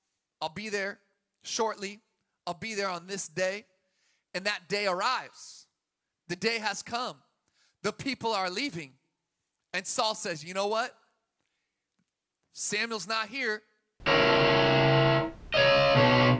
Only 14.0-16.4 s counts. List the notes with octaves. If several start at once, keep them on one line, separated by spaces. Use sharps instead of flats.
E4 A#4 C#5
C#5 D#5
B2 C#5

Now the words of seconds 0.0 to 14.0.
I'll be there shortly. I'll be there on this day. And that day arrives. The day has come. The people are leaving. And Saul says, You know what? Samuel's not here.